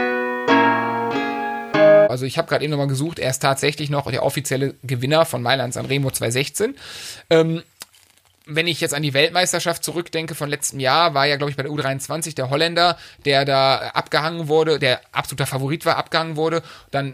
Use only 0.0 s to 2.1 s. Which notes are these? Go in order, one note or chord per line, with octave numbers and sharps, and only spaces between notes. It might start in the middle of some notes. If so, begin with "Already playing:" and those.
Already playing: B3 F#4 B4
A#2 A#3 C#4 E4 A#4
A#3 C#4 G#4
D#3 G#3 D#4 G#4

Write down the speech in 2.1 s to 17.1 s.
Also ich habe gerade eben nochmal gesucht, er ist tatsächlich noch der offizielle Gewinner von Mailand Sanremo 2016. Ähm, wenn ich jetzt an die Weltmeisterschaft zurückdenke von letztem Jahr, war ja, glaube ich, bei der U23 der Holländer, der da abgehangen wurde, der absoluter Favorit war, abgehangen wurde, dann